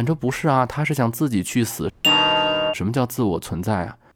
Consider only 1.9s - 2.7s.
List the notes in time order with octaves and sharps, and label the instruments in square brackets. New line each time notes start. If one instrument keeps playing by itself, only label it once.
[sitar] G2 B2 D#3 [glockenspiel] F7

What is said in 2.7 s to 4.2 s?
什么叫自我存在啊？